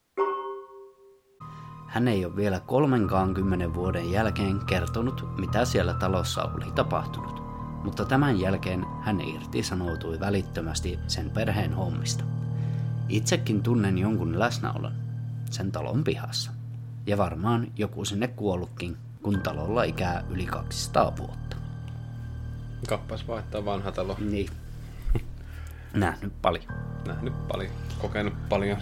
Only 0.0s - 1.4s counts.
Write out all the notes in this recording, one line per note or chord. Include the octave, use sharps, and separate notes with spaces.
G4 C5 A#5 C#6